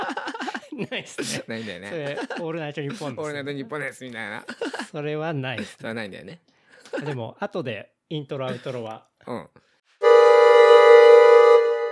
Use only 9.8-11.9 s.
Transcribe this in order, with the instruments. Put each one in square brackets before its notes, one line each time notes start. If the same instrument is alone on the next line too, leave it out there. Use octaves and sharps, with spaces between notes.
[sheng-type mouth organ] G#4 B4 D5 [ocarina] A#4